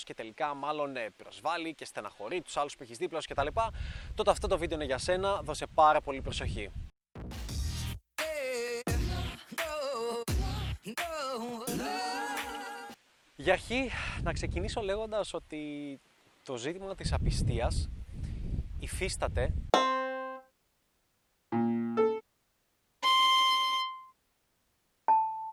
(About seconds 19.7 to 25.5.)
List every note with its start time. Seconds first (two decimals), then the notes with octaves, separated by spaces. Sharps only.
19.74 C4
21.52 A#2
21.97 A4
23.04 C6
25.08 A5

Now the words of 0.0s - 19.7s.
και τελικά μάλλον ε, προσβάλλει και στεναχωρεί τους άλλους που έχεις δίπλα σου κτλ., τότε αυτό το βίντεο είναι για σένα. Δώσε πάρα πολύ προσοχή. Για αρχή, να ξεκινήσω λέγοντας ότι το ζήτημα της απιστίας υφίσταται